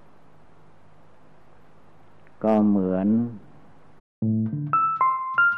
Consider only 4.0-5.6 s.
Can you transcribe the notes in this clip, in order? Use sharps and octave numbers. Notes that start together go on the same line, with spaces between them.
A2
D3
E6
C6
F6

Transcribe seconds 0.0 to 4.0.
ก็เหมือน